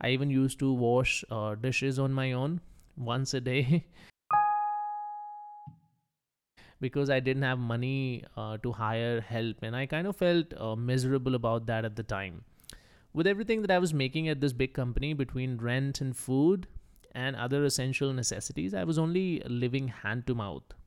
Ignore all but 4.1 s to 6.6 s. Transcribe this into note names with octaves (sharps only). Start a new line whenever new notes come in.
G#5 D#6